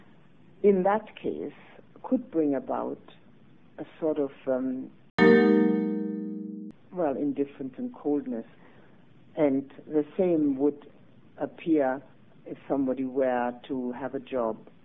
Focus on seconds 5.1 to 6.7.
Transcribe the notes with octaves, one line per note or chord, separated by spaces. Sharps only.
F#3 G#3 A#3 D#4 G4 A#4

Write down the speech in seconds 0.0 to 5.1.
in that case, could bring about a sort of um,